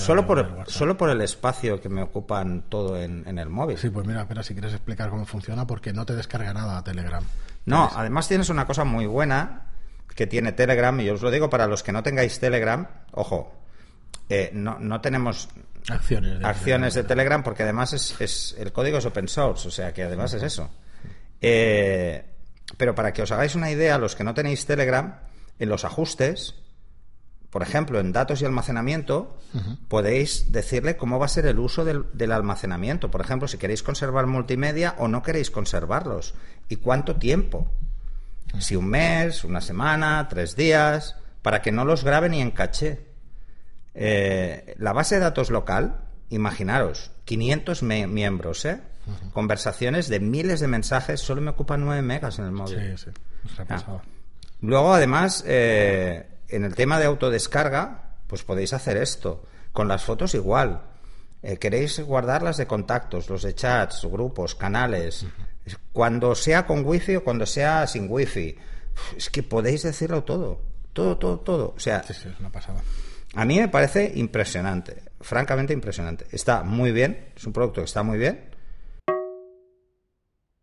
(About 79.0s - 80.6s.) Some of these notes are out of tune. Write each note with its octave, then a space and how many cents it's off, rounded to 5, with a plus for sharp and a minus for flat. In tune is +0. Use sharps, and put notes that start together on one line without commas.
F#4 +0 D#5 +10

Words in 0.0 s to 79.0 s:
Solo por, WhatsApp. solo por el espacio que me ocupan todo en, en el móvil. Sí, pues mira, espera, si quieres explicar cómo funciona, porque no te descarga nada Telegram. No, además tienes una cosa muy buena que tiene Telegram, y yo os lo digo para los que no tengáis Telegram, ojo, eh, no, no tenemos Acciones. de acciones de Telegram porque además es, es- el código es open source, o sea que además es eso. Eh, pero para que os hagáis una idea, los que no tenéis Telegram, en los ajustes, por ejemplo, en datos y almacenamiento, podéis decirle cómo va a ser el uso del, del almacenamiento. Por ejemplo, si queréis conservar multimedia o no queréis conservarlos. Y cuánto tiempo. Si un mes, una semana, tres días, para que no los grabe ni en caché. Eh, la base de datos local, imaginaros, 500 me- miembros, ¿eh? Conversaciones de miles de mensajes, solo me ocupa 9 megas en el móvil. Sí, sí. Pasado. Luego, además, eh, en el tema de autodescarga, pues podéis hacer esto. Con las fotos igual. Eh, queréis guardarlas de contactos, los de chats, grupos, canales. Cuando sea con wifi o cuando sea sin wifi. Es que podéis decirlo todo. Todo, todo, todo. O sea, Sí, sí, es una pasada. a mí me parece impresionante, francamente impresionante. Está muy bien, es un producto que está muy bien.